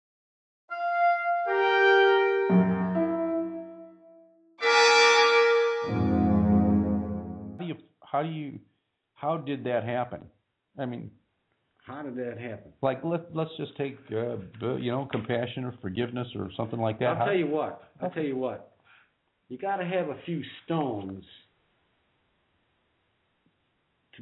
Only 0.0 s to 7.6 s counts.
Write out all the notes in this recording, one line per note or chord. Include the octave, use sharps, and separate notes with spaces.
F5
G4 A#4 G5
F#2
E4
D4 F#4 A#4 E5 G#5 D6
F2 G#2